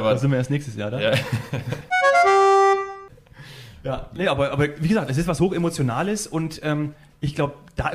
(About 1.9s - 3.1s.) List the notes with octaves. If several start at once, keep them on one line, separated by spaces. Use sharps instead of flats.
F#5
C#5
F5
G4